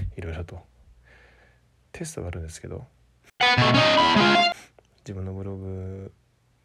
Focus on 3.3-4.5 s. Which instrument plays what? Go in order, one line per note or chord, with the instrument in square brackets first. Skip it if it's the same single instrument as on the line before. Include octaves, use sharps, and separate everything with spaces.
[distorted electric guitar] B4 F#5
B2 A3
C#4 D#4
E2 B5
G#3 F4
F5